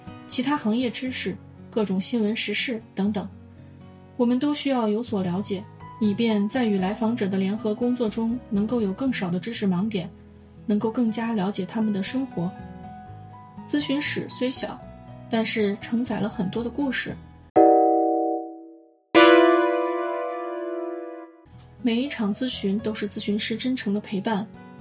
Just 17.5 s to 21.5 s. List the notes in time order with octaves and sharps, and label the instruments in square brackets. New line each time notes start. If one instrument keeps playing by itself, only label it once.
[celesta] E4 G4 A#4 D5 D#5 F#5
[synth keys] E4 F4 B4 D5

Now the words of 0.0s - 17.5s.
其他行业知识、各种新闻时事等等，我们都需要有所了解，以便在与来访者的联合工作中，能够有更少的知识盲点，能够更加了解他们的生活。咨询室虽小。但是承载了很多的故事，